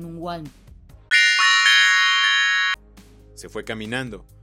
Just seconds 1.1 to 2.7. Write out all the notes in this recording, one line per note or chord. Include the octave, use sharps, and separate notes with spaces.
F#6 A6 A#6 C7 D7 F7
C#6 E6 A6 A#6
G#6 A6 C#7 G7
A6